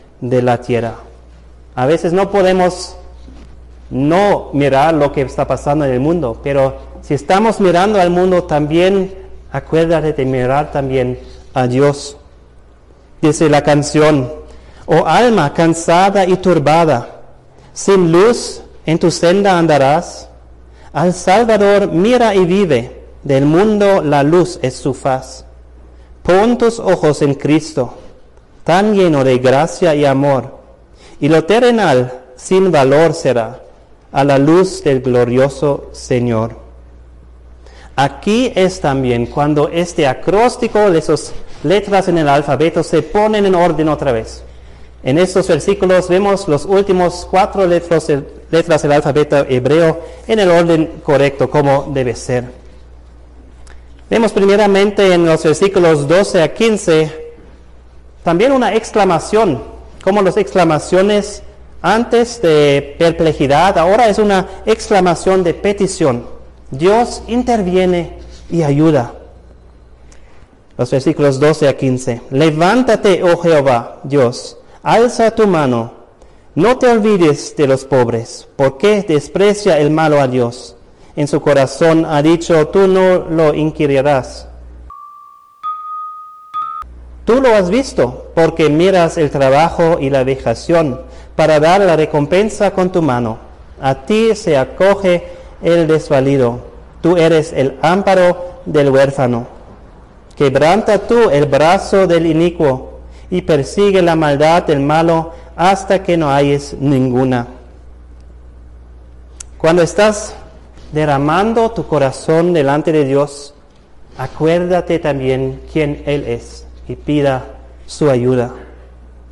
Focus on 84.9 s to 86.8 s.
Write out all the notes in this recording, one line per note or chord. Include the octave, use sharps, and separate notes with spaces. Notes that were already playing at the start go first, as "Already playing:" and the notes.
Already playing: C#6 D6
D#6
D#6
E6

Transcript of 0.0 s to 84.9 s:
de la tierra. A veces no podemos no mirar lo que está pasando en el mundo, pero si estamos mirando al mundo también, acuérdate de mirar también a Dios. Dice la canción, oh alma cansada y turbada, sin luz en tu senda andarás. Al Salvador mira y vive, del mundo la luz es su faz. Pon tus ojos en Cristo, tan lleno de gracia y amor, y lo terrenal sin valor será a la luz del glorioso Señor. Aquí es también cuando este acróstico esas letras en el alfabeto se ponen en orden otra vez. En estos versículos vemos los últimos cuatro letras del alfabeto hebreo en el orden correcto, como debe ser. Vemos primeramente en los versículos 12 a 15 también una exclamación, como las exclamaciones antes de perplejidad, ahora es una exclamación de petición. Dios interviene y ayuda. Los versículos 12 a 15. Levántate, oh Jehová, Dios alza tu mano, no te olvides de los pobres, porque desprecia el malo a Dios. En su corazón ha dicho, tú no lo inquirirás.